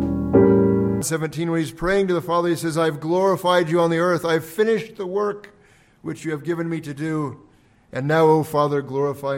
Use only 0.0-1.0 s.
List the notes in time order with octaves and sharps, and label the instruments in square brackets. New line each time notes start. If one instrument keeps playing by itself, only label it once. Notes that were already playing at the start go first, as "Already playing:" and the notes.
Already playing: [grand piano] E1 E2 E3 G3 C#4
A2 G3 C#4 G4 A#4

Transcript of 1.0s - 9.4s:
17, when he's praying to the Father, he says, I've glorified you on the earth. I've finished the work which you have given me to do. And now, O Father, glorify